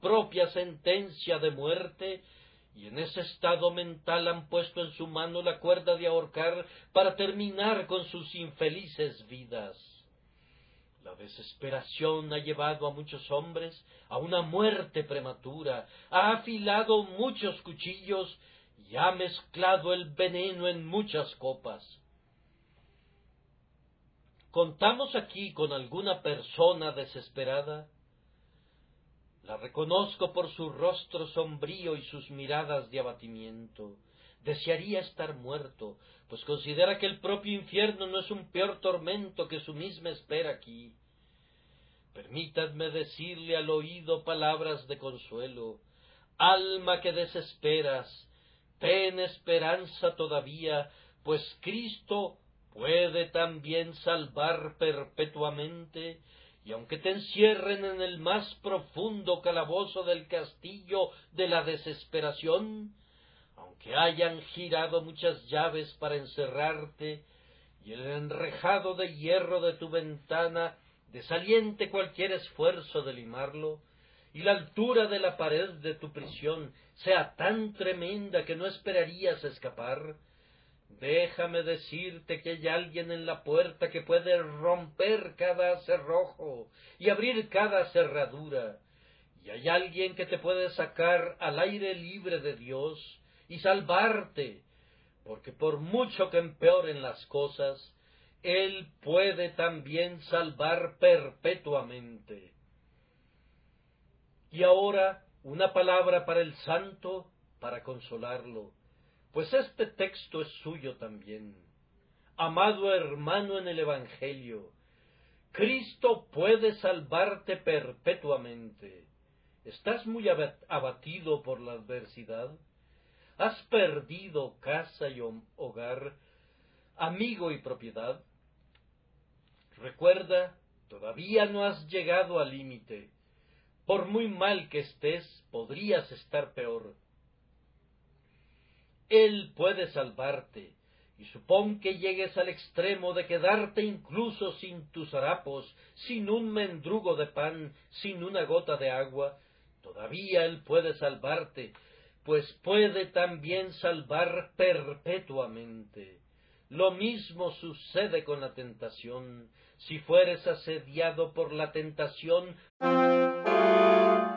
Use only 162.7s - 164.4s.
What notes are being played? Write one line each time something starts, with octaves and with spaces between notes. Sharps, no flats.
F3 C4
G3 A3 F4 F#4 G#4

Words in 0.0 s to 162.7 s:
propia sentencia de muerte y en ese estado mental han puesto en su mano la cuerda de ahorcar para terminar con sus infelices vidas. La desesperación ha llevado a muchos hombres a una muerte prematura, ha afilado muchos cuchillos y ha mezclado el veneno en muchas copas. ¿Contamos aquí con alguna persona desesperada? La reconozco por su rostro sombrío y sus miradas de abatimiento. desearía estar muerto, pues considera que el propio infierno no es un peor tormento que su misma espera aquí. Permítadme decirle al oído palabras de consuelo. Alma que desesperas, ten esperanza todavía, pues Cristo puede también salvar perpetuamente, y aunque te encierren en el más profundo calabozo del castillo de la desesperación, aunque hayan girado muchas llaves para encerrarte, y el enrejado de hierro de tu ventana desaliente cualquier esfuerzo de limarlo, y la altura de la pared de tu prisión sea tan tremenda que no esperarías escapar, déjame decirte que hay alguien en la puerta que puede romper cada cerrojo y abrir cada cerradura, y hay alguien que te puede sacar al aire libre de Dios y salvarte, porque por mucho que empeoren las cosas, Él puede también salvar perpetuamente. Y ahora una palabra para el santo para consolarlo, pues este texto es suyo también. Amado hermano en el Evangelio, Cristo puede salvarte perpetuamente. ¿Estás muy abatido por la adversidad? ¿Has perdido casa y hogar, amigo y propiedad? Recuerda, todavía no has llegado al límite. Por muy mal que estés, podrías estar peor. Él puede salvarte, y supón que llegues al extremo de quedarte incluso sin tus harapos, sin un mendrugo de pan, sin una gota de agua, todavía Él puede salvarte, pues puede también salvar perpetuamente. Lo mismo sucede con la tentación. Si fueres asediado por la tentación